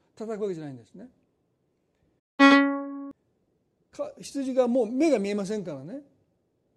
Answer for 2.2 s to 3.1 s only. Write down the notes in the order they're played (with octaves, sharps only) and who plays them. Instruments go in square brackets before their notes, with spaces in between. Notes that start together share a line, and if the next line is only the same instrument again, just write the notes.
[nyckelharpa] C#4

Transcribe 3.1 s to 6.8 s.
羊がもう目が見えませんからね